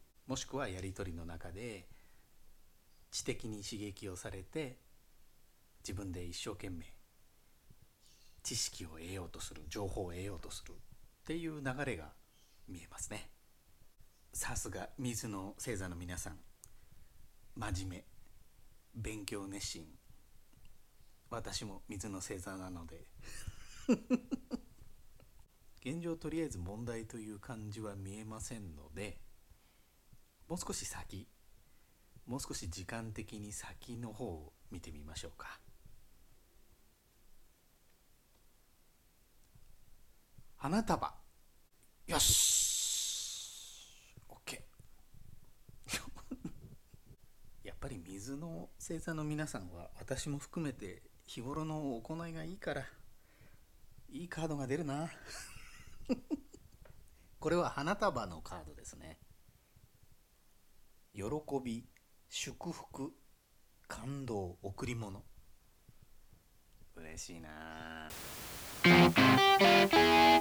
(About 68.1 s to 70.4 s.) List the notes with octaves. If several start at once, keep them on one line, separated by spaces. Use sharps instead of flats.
E2 F3
G#2 C3
G4
G3 F4
E4 G#4